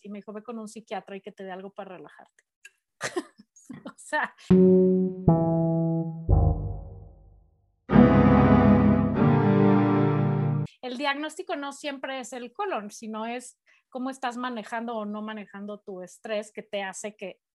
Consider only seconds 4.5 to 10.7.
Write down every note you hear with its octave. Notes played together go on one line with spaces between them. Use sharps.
F#3
E3
G1 D#2
C#2 G2 C3 E3 G#3 B3
A#2 D3 G3 A#3